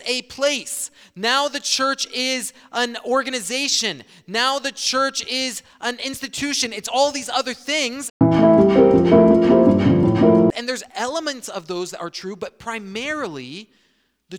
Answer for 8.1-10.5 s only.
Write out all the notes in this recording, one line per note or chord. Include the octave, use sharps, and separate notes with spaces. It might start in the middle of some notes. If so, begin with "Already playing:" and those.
E3
A3 E4
G3
C4 G4 A#4
F3
A3 E4 A#4
F3
A#3 E4 G4 C5
G2
D3 F3
A2
F3 A3 E4 A#4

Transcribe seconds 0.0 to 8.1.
a place. Now the church is an organization. Now the church is an institution. It's all these other things,